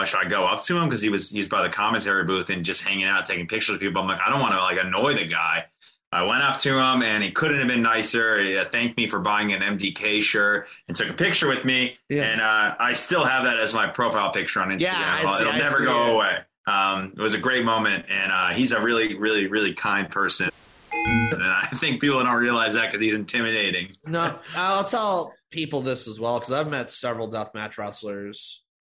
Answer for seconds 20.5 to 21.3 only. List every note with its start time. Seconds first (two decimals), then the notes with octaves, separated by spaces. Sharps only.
20.91 E4 A#4 G#5 C7 D#7
21.05 D1 A2 A#3 F#6 C#7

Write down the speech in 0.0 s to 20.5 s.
Should I go up to him because he was he was by the commentary booth and just hanging out, taking pictures of people. I'm like, I don't want to like annoy the guy. I went up to him and he couldn't have been nicer. He uh, thanked me for buying an MDK shirt and took a picture with me. Yeah. And uh, I still have that as my profile picture on Instagram. Yeah, It'll- see- It'll I never go it. away. Um, it was a great moment, and uh, he's a really, really, really kind person.